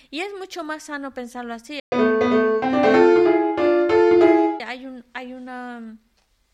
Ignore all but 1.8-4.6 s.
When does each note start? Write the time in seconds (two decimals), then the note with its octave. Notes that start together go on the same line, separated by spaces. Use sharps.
1.92 B3
1.98 A3
2.21 B3
2.31 A3
2.62 C4
2.73 D4
2.83 A3 C4
2.94 F4 A4
3.16 F4
3.25 E4 G#4
3.57 D4 F4
3.89 F4 A4
4.11 F4
4.21 E4 G#4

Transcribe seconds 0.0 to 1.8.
Y es mucho más sano pensarlo así.